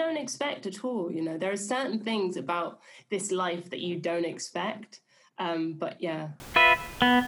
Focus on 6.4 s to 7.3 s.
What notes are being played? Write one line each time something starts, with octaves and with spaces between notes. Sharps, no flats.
F4 B4 E5
B3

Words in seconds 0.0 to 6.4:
don't expect at all. You know, there are certain things about this life that you don't expect. Um, but yeah,